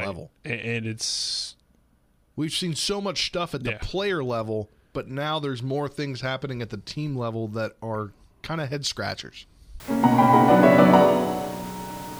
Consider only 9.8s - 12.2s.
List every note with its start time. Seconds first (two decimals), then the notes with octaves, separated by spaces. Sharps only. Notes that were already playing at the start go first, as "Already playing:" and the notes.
9.88 A#3 C#4
10.03 B2 F#5 A#5
10.18 A#3 C#4 G5 B5
10.33 C#3 F#5 A#5
10.48 F#3 B3 D4 D5 F#5
10.63 C#3 C#5 E5
10.78 F#3 B3 D4 D5 F#5
10.93 F#5 A#5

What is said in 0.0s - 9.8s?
level And, and it's we've seen so much stuff at the Yeah. player level but now there's more things happening at the team level that are kind of head scratchers